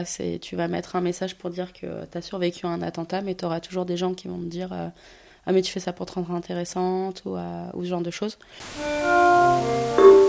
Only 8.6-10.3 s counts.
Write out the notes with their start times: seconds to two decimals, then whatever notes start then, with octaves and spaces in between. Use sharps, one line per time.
8.73 D4
9.01 F4
9.29 C3
9.57 A#3
9.84 D4
9.98 G4